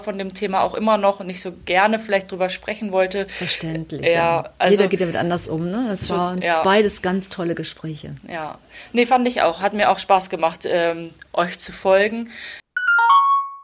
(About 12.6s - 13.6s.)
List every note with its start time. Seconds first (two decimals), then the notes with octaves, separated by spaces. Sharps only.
12.77 F#6
12.87 F6
12.98 A#5
13.09 C#6